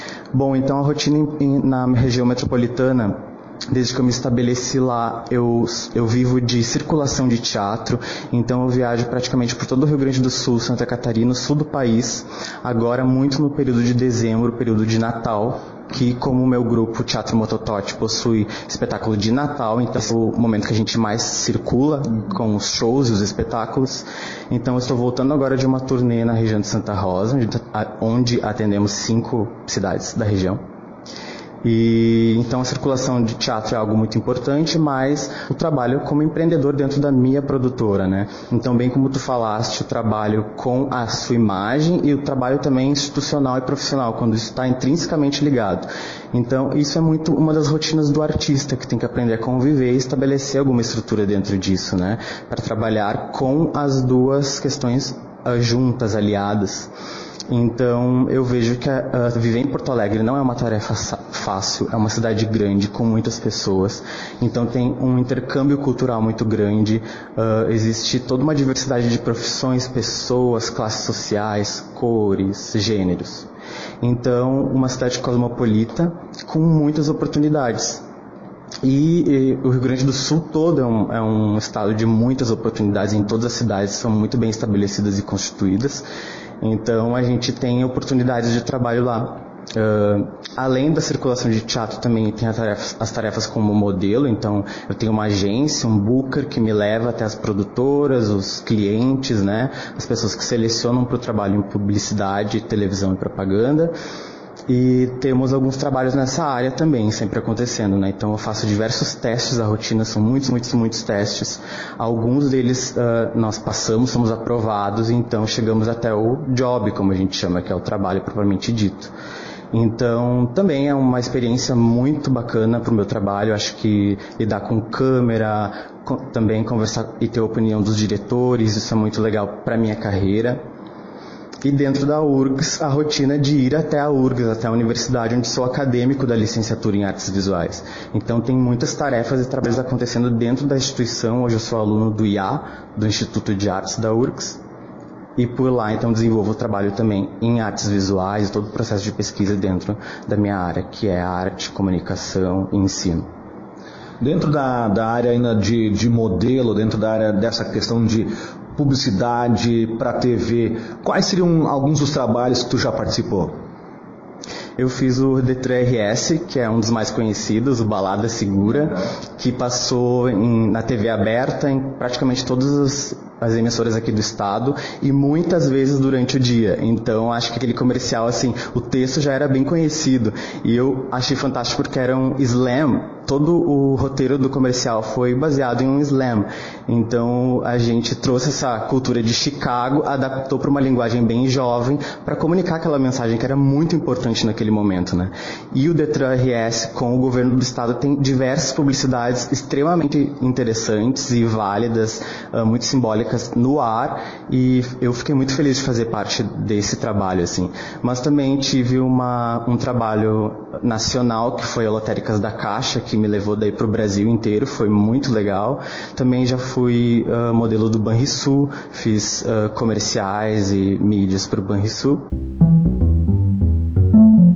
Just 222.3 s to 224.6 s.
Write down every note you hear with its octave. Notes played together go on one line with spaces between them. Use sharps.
C2
E3
B1
E2
G2
E2
F#2
A3
F3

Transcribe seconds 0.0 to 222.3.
Bom, então a rotina em, na região metropolitana Desde que eu me estabeleci lá, eu, eu vivo de circulação de teatro, então eu viajo praticamente por todo o Rio Grande do Sul, Santa Catarina, sul do país, agora muito no período de dezembro, período de Natal, que como o meu grupo Teatro Mototote possui espetáculo de Natal, então é o momento que a gente mais circula com os shows e os espetáculos. Então estou voltando agora de uma turnê na região de Santa Rosa, onde atendemos cinco cidades da região. E então a circulação de teatro é algo muito importante, mas o trabalho como empreendedor dentro da minha produtora, né? Então, bem como tu falaste, o trabalho com a sua imagem e o trabalho também institucional e profissional, quando isso está intrinsecamente ligado. Então, isso é muito uma das rotinas do artista que tem que aprender a conviver e estabelecer alguma estrutura dentro disso, né? Para trabalhar com as duas questões uh, juntas, aliadas. Então eu vejo que viver em Porto Alegre não é uma tarefa fácil, é uma cidade grande com muitas pessoas, então tem um intercâmbio cultural muito grande, uh, existe toda uma diversidade de profissões, pessoas, classes sociais, cores, gêneros. Então, uma cidade cosmopolita com muitas oportunidades. E, e, o Rio Grande do Sul todo é um, é um, estado de muitas oportunidades, em todas as cidades são muito bem estabelecidas e constituídas. Então a gente tem oportunidades de trabalho lá. Uh, além da circulação de teatro, também tem as tarefas, as tarefas, como modelo. Então, eu tenho uma agência, um booker que me leva até as produtoras, os clientes, né, as pessoas que selecionam para o trabalho em publicidade, televisão e propaganda. E temos alguns trabalhos nessa área também, sempre acontecendo, né? Então eu faço diversos testes, a rotina são muitos, muitos, muitos testes. Alguns deles uh, nós passamos, somos aprovados, então chegamos até o job, como a gente chama, que é o trabalho propriamente dito. Então, também é uma experiência muito bacana para o meu trabalho. Acho que lidar com câmera, com, também conversar e ter a opinião dos diretores, isso é muito legal para minha carreira. E dentro da URGS, a rotina de ir até a URGS, até a universidade, onde sou acadêmico da licenciatura em artes visuais. Então tem muitas tarefas e trabalhos acontecendo dentro da instituição. Hoje eu sou aluno do IA, do Instituto de Artes da URGS. E por lá, então, desenvolvo trabalho também em artes visuais, todo o processo de pesquisa dentro da minha área, que é arte, comunicação e ensino. Dentro da, da área ainda de, de modelo, dentro da área dessa questão de publicidade para TV, quais seriam alguns dos trabalhos que tu já participou? Eu fiz o D3RS, que é um dos mais conhecidos, o Balada Segura, que passou em, na TV aberta em praticamente todas as, as, emissoras aqui do estado e muitas vezes durante o dia. Então acho que aquele comercial, assim, o texto já era bem conhecido e eu achei fantástico porque era um slam todo o roteiro do comercial foi baseado em um slam. Então a gente trouxe essa cultura de Chicago, adaptou para uma linguagem bem jovem para comunicar aquela mensagem que era muito importante naquele momento, né? E o Detran RS com o governo do estado tem diversas publicidades extremamente interessantes e válidas, uh, muito simbólicas no ar e eu fiquei muito feliz de fazer parte desse trabalho assim. Mas também tive uma, um trabalho nacional que foi a Lotéricas da Caixa que me levou daí para o Brasil inteiro, foi muito legal. Também já fui uh, modelo do Banrisul, fiz uh, comerciais e mídias para o Banrisul.